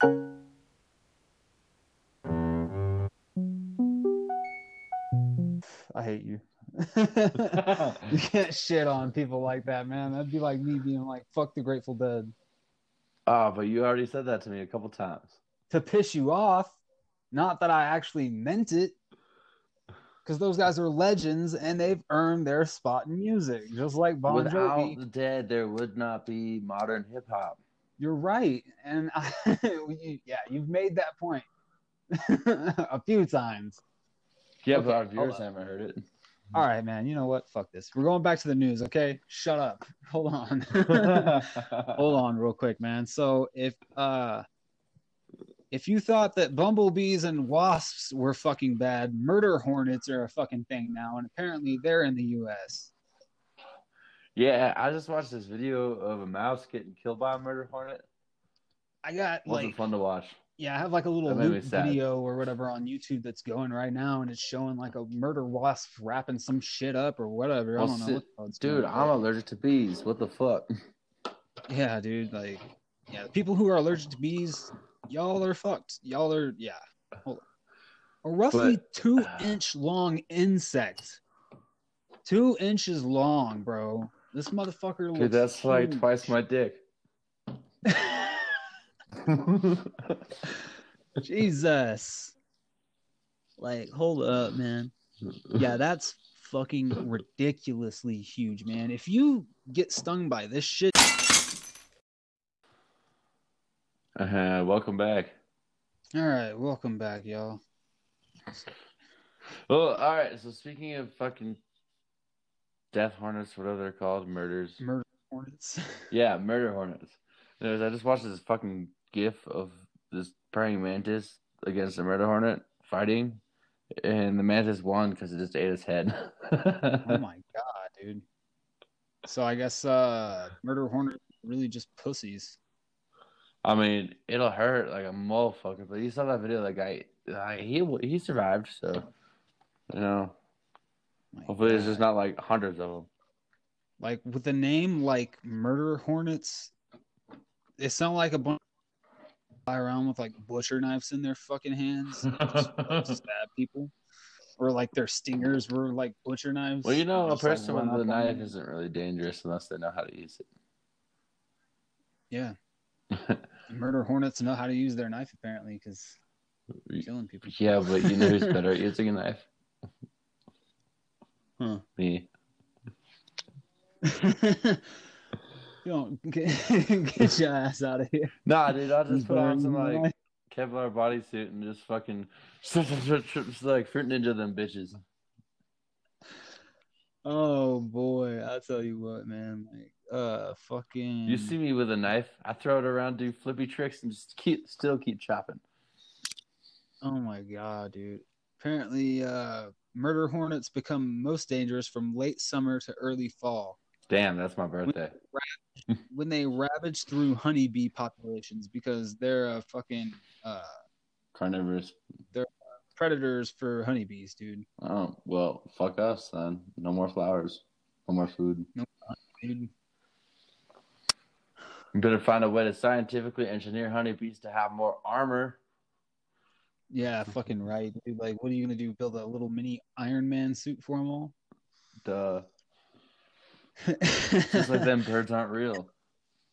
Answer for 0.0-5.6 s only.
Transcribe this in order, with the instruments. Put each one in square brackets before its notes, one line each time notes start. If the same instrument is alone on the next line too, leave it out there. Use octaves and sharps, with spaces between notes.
[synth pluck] C#3 C#4 A#4 F#5 G#5 F#6
[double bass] E2
G2
[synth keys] F#3
B3
G4
F#5
C#7
F#5
B2
F3